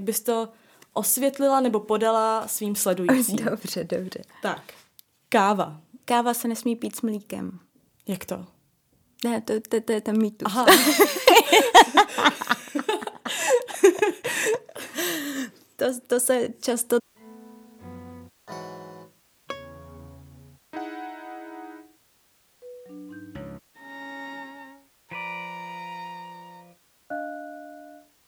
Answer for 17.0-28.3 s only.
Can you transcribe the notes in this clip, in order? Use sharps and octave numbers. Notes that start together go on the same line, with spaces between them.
A3 B3 B5 C7
F#2 F3 F#3 B3
G#2 E3 F#3 F#5
E2 C#3 C#5
D#4 E4 G#4 F#5
B4
F#3 D4
G#2 D#4 G6
C#2 F3 C#5
C#4 A#5
F3 B4 D5 A#5
D4 D#5 F5 F#6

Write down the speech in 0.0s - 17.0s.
bys to osvětlila nebo podala svým sledujícím. Dobře, dobře. Tak, káva. Káva se nesmí pít s mlíkem. Jak to? Ne, to, to, to je ten mýtus. Aha. to, to se často